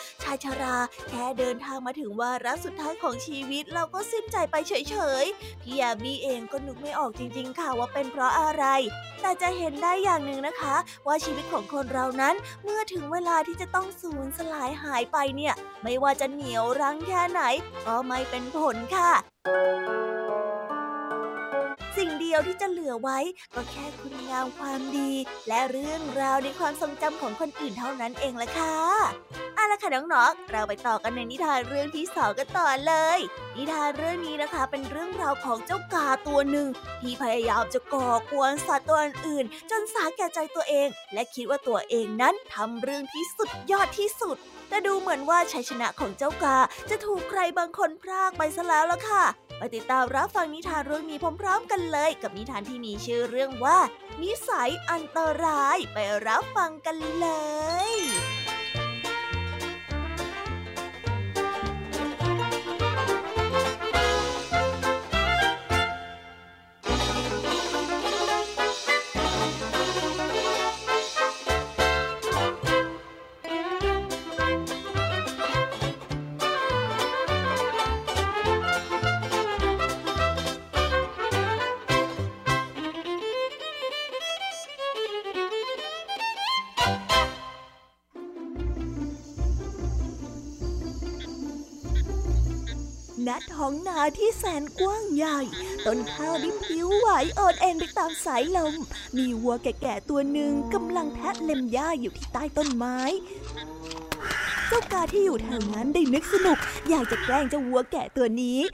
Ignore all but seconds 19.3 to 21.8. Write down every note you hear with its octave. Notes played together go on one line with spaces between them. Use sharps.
F#3 G#5
F#5
G#5
A3
G#3
D4
A3 F#5
E5
F#5
C#4 G#5
F#5